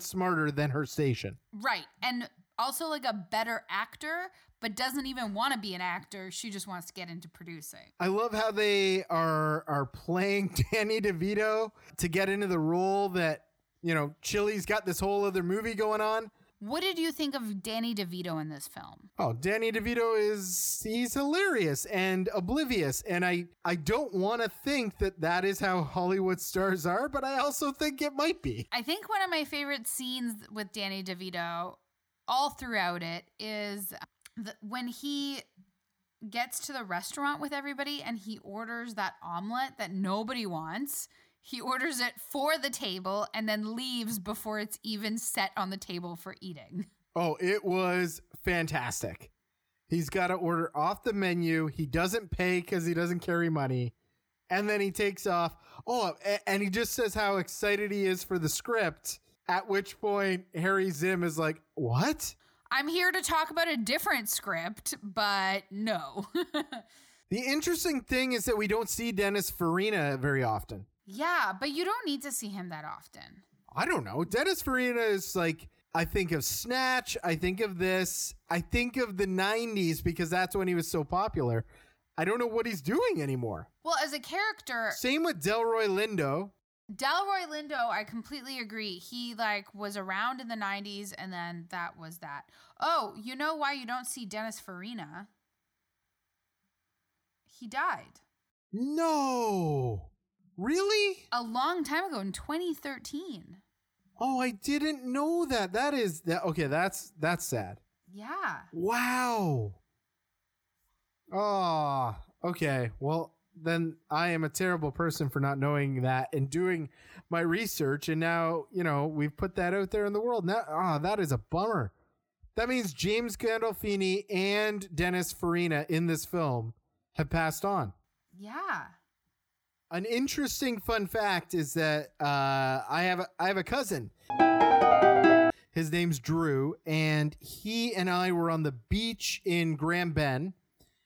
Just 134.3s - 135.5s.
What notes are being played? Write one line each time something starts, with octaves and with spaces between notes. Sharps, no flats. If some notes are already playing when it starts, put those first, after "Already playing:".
Already playing: G#5
E4 G5
A#4 G#5
G5
D#5 F#5
F5
G4 F#5
F5
E4
E5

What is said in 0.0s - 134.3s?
smarter than her station. Right. And also like a better actor, but doesn't even want to be an actor. She just wants to get into producing. I love how they are are playing Danny DeVito to get into the role that you know Chili's got this whole other movie going on. What did you think of Danny DeVito in this film? Oh, Danny DeVito is he's hilarious and oblivious and I I don't want to think that that is how Hollywood stars are, but I also think it might be. I think one of my favorite scenes with Danny DeVito all throughout it is the, when he gets to the restaurant with everybody and he orders that omelet that nobody wants. He orders it for the table and then leaves before it's even set on the table for eating. Oh, it was fantastic. He's got to order off the menu. He doesn't pay cuz he doesn't carry money. And then he takes off. Oh, and he just says how excited he is for the script. At which point Harry Zimm is like, "What?" I'm here to talk about a different script, but no. The interesting thing is that we don't see Dennis Farina very often. yeah, but you don't need to see him that often. I don't know. Dennis Farina is like, I think of Snatch. I think of this. I think of the 90s because that's when he was so popular. I don't know what he's doing anymore. Well, as a character, Same with Delroy Lindo. Delroy Lindo, I completely agree. He like was around in the 90s and then that was that. Oh, you know why you don't see Dennis Farina? He died No. Really? a long time ago in 2013. Oh, I didn't know that. That is that okay, that's that's sad. Yeah. Wow. Oh, okay. Well, then I am a terrible person for not knowing that and doing my research. And now, you know, we've put that out there in the world. Now, ah, that is a bummer. That means James Gandolfini and Dennis Farina in this film have passed on. Yeah. An interesting fun fact is that uh, I have a, I have a cousin.